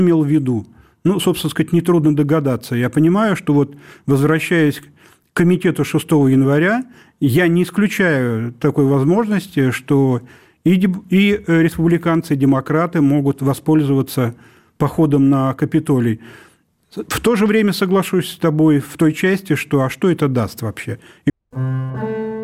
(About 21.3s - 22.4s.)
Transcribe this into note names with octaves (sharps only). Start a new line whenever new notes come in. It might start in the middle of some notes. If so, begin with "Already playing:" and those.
C3
A3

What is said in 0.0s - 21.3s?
имел в виду? Ну, собственно сказать, нетрудно догадаться. Я понимаю, что вот, возвращаясь к комитету 6 января, я не исключаю такой возможности, что и, и республиканцы, и демократы могут воспользоваться походом на Капитолий. В то же время соглашусь с тобой в той части, что а что это даст вообще и